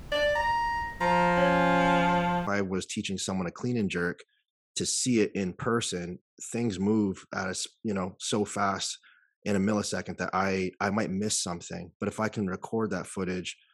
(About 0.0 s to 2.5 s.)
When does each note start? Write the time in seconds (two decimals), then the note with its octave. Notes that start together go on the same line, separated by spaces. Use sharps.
0.12 D5
0.36 A#5
1.01 F3 A#5
1.37 C#4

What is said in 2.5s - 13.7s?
I was teaching someone a clean and jerk to see it in person, things move at a, you know, so fast in a millisecond that I I might miss something. But if I can record that footage,